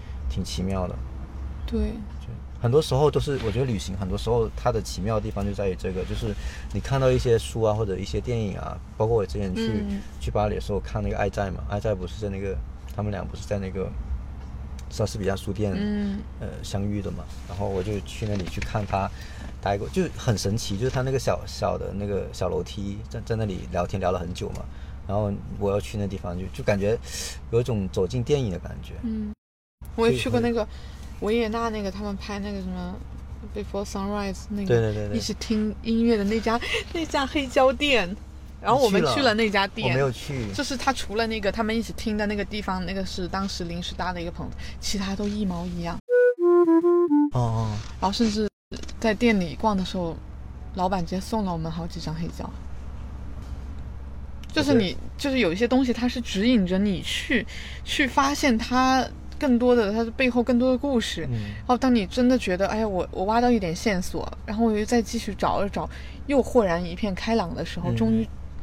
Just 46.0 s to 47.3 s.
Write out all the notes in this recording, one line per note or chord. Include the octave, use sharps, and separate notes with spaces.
B4
F4
E4
F4
D4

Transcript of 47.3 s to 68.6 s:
哦哦。然后甚至在店里逛的时候，老板直接送了我们好几张黑胶。就是你，就是有一些东西，它是指引着你去去发现它更多的它的背后更多的故事。嗯然后当你真的觉得，哎呀，我我挖到一点线索，然后我又再继续找了找，又豁然一片开朗的时候，嗯终于